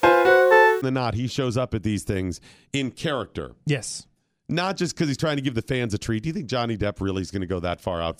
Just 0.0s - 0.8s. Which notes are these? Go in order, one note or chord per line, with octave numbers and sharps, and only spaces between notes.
F4 B4 C5 G#5
F#4 C5 F#5
A4 A5